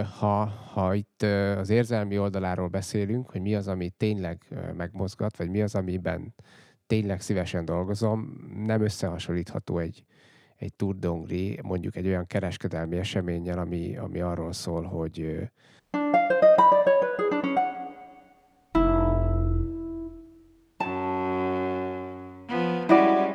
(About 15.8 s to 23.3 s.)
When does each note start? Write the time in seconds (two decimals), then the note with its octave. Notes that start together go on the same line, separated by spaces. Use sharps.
15.94 D4
16.14 F5
16.30 C5
16.42 D#5
16.58 B5
16.72 D5
16.87 C#5
17.02 B4
17.19 G#4
17.31 D4
17.44 C#4
17.56 F#5
18.75 F1 E4
20.80 F#2 A5
22.48 F3 B3
22.89 G3 G#3 C#4 E4 F#4 D5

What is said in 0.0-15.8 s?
ha, ha itt az érzelmi oldaláról beszélünk, hogy mi az, ami tényleg megmozgat, vagy mi az, amiben tényleg szívesen dolgozom, nem összehasonlítható egy, egy Tour d'Hongri, mondjuk egy olyan kereskedelmi eseményen, ami, ami arról szól, hogy,